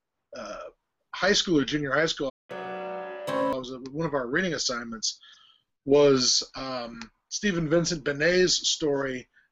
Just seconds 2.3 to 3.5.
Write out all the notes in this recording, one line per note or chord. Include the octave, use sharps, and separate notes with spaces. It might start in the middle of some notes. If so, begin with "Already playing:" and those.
F#3 B4 D5
A3 C4 C#4 E4 C5